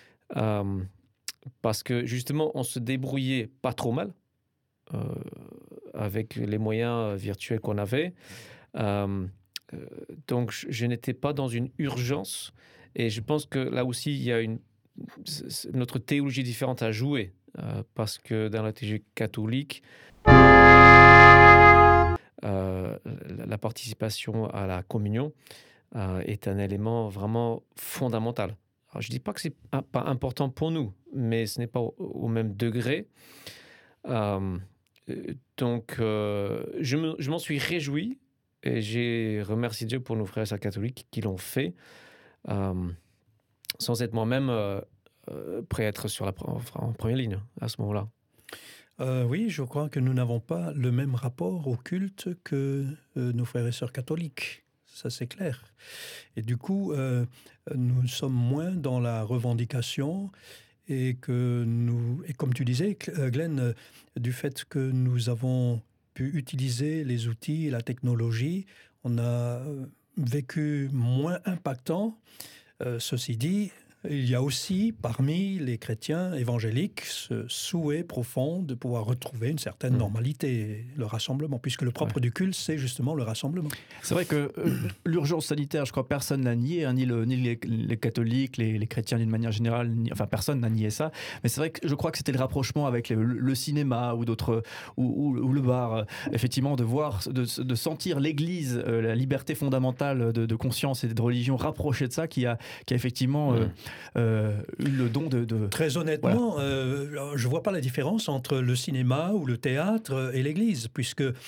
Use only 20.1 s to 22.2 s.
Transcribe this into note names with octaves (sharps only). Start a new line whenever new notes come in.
F1 C3 F4 G#4 D5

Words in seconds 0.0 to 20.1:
Euh, parce que justement, on se débrouillait pas trop mal euh, avec les moyens virtuels qu'on avait. donc, je, n'étais pas dans une urgence. Et je pense que là aussi, il y a une notre théologie différente à jouer parce que dans la théologie catholique,